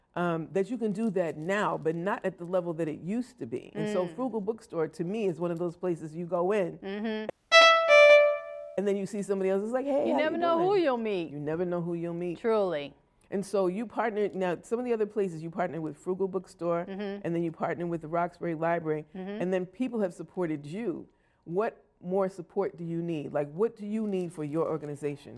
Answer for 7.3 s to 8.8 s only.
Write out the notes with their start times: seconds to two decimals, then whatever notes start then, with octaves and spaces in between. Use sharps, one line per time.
7.52 E5
7.89 D5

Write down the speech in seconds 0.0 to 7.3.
um, that you can do that now, but not at the level that it used to be. And mm. so, Frugal Bookstore to me is one of those places you go in, mm-hmm.